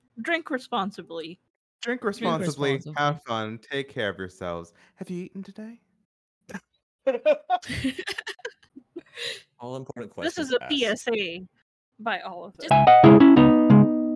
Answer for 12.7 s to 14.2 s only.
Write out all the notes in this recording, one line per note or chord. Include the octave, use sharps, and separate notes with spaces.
C#2 E5 G#5
D#5 F#5
C#3 G#3 E4 G#4
C#4 E4
C#2 B3 D#4
C#3 G#3